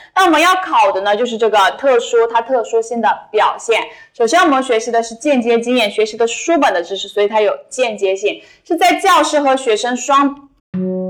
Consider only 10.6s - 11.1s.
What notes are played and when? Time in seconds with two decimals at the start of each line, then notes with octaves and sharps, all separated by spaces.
10.74 F#3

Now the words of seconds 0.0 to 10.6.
那我们要考的呢，就是这个特殊它特殊性的表现。首先，我们学习的是间接经验，学习的书本的知识，所以它有间接性，是在教师和学生双。